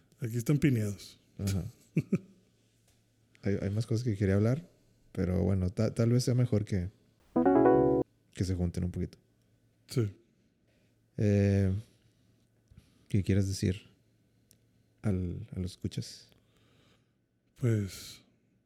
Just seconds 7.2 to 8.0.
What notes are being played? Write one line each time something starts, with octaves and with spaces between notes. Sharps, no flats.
C#2 B3 E4
C#4 F#4
B2 E4 G#4
F#4 B4
C#2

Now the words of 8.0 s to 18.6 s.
que se junten un poquito. Sí. Eh, ¿Qué quieres decir al, a los escuchas? Pues,